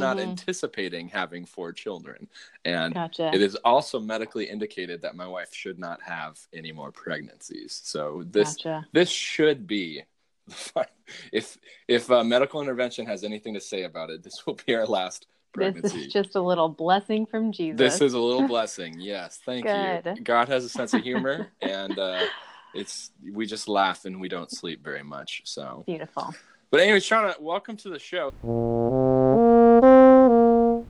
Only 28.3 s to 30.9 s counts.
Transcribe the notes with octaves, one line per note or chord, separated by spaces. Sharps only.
A#2
C3
A#3
C4
A#3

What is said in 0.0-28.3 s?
not anticipating having four children. And gotcha. it is also medically indicated that my wife should not have any more pregnancies. So this gotcha. this should be if if uh, medical intervention has anything to say about it, this will be our last pregnancy. This is just a little blessing from Jesus. This is a little blessing. Yes, thank Good. you. God has a sense of humor, and uh, it's we just laugh and we don't sleep very much. So beautiful. But anyway, Shawna, welcome to the show.